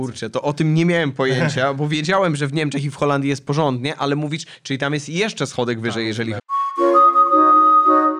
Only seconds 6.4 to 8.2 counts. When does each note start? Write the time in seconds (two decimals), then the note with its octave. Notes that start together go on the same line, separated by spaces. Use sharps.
6.50 C#6
6.77 C#4 F4 A#4 C#5 C#6
6.94 D#6
7.12 D#6
7.26 C#6
7.31 D#4 F#4 C#5 D#6
7.85 D#4 F#4 C#5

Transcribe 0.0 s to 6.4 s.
kurczę, to o tym nie miałem pojęcia, bo wiedziałem, że w Niemczech i w Holandii jest porządnie, ale mówisz, czyli tam jest jeszcze schodek wyżej, Tam jeżeli mega.